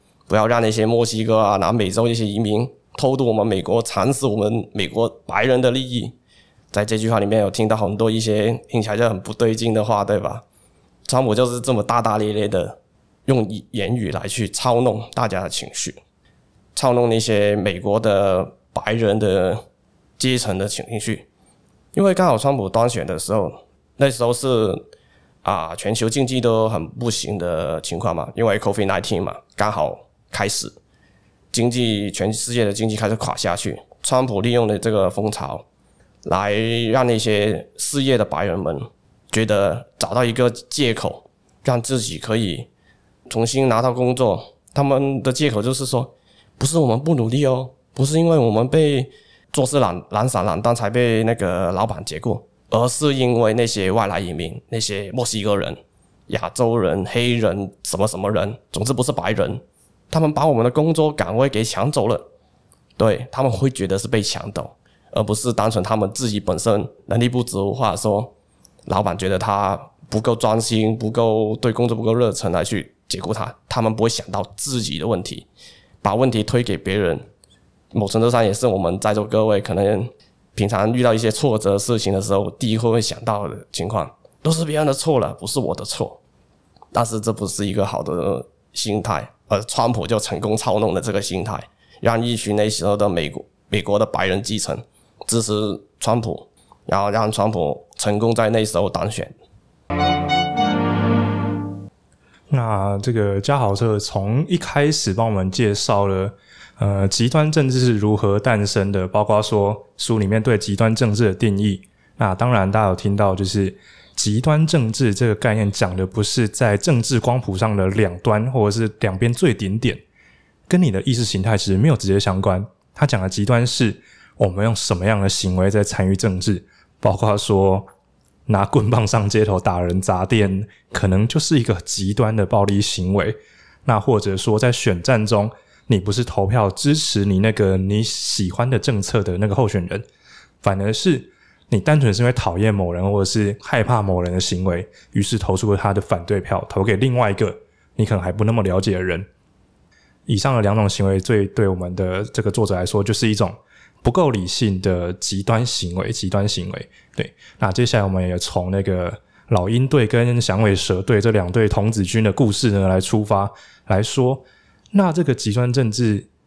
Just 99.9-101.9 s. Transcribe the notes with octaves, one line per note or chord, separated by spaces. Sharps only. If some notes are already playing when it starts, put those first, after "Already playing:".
Already playing: F2 D3 F3
F#5
F#5
G#2 F3 A#3 D4 F#5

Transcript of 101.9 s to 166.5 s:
那这个嘉豪特从一开始帮我们介绍了，呃，极端政治是如何诞生的，包括说书里面对极端政治的定义。那当然，大家有听到，就是极端政治这个概念讲的不是在政治光谱上的两端，或者是两边最顶点，跟你的意识形态其实没有直接相关。他讲的极端是我们用什么样的行为在参与政治。包括说拿棍棒上街头打人砸店，可能就是一个极端的暴力行为。那或者说在选战中，你不是投票支持你那个你喜欢的政策的那个候选人，反而是你单纯是因为讨厌某人或者是害怕某人的行为，于是投出了他的反对票，投给另外一个你可能还不那么了解的人。以上的两种行为，最对我们的这个作者来说，就是一种。不够理性的极端行为，极端行为。对，那接下来我们也从那个老鹰队跟响尾蛇队这两队童子军的故事呢来出发来说，那这个极端政治